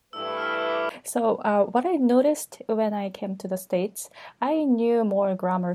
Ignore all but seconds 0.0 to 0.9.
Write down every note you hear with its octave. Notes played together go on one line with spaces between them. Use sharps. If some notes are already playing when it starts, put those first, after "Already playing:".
G2 E3 A3 E4 B4 E6
F6
E6
E6
D6